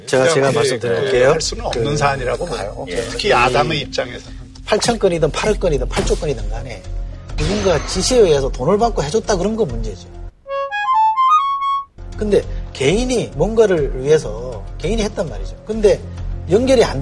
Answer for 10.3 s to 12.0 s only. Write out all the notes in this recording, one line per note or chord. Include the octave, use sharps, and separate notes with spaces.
C#5
G#5
C6
A5
C6
D#6
C#6
C#6